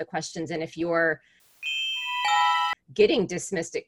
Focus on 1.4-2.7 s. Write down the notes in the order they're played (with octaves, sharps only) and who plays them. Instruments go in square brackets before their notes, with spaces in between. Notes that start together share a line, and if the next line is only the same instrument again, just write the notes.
[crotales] D#7 E7 G7
[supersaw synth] B5
[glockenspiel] G#5 E6 [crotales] A#6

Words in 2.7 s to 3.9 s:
getting dismissed, it